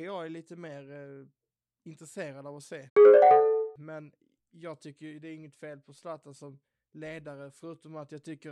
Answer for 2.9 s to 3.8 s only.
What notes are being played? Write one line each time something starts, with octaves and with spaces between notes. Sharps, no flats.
G#4
C5
D5
F#5
A4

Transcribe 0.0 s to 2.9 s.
jag är lite mer eh, intresserad av att se.